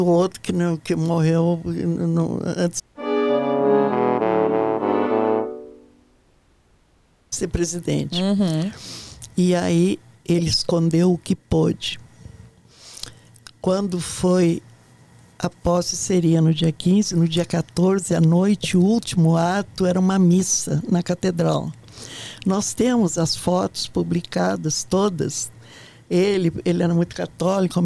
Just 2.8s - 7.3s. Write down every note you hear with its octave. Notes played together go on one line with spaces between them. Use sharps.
B3 D4 G#4 D5
C#3
E3 G#3 D4 G#4
B2
A2 D3 F#3 A3 C#4
A2
G#2 B3 D4 F#4 A4
A2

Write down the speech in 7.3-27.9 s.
de ser presidente. Uhum. E aí ele escondeu o que pôde. Quando foi a posse seria no dia 15, no dia 14 à noite, o último ato era uma missa na catedral. Nós temos as fotos publicadas todas. Ele, ele era muito católico,